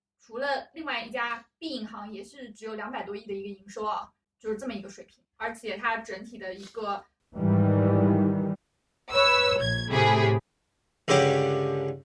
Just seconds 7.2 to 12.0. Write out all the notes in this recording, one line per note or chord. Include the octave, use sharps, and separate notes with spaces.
G#2 D#3 E3 G3
B4 C#5 E6
A#1 G#6
A2 C3 A3 G4 G#4 B5
C#2 G2 D3 C#4 G4 D6